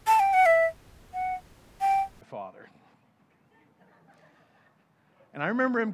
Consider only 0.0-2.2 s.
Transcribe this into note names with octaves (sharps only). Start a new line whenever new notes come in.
A5
G5
F#5
E5
F#5
G5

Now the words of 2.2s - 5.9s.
father. And I remember him